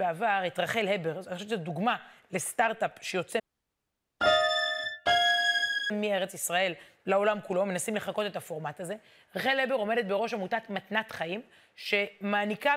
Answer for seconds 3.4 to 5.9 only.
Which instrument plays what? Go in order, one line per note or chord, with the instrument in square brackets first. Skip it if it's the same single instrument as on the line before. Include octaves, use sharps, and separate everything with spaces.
[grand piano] D#5 F5 F6 [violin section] A6
[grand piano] F5 [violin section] G#6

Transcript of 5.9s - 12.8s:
מארץ ישראל לעולם כולו, מנסים לחקות את הפורמט הזה. רחל הבר עומדת בראש עמותת מתנת חיים, שמעניקה